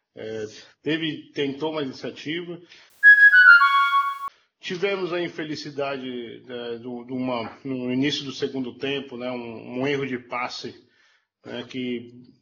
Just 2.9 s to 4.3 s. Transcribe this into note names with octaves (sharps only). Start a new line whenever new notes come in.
G#6
G#6
F#6
F6
C#6